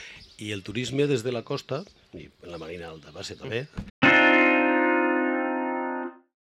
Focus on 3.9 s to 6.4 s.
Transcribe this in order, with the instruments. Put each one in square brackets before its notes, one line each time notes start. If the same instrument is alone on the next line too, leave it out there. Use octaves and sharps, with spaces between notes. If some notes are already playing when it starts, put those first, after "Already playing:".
[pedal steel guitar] C4 D4 D#4 F4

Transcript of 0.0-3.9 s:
i el turisme des de la costa, i en la Marina Alta va ser també,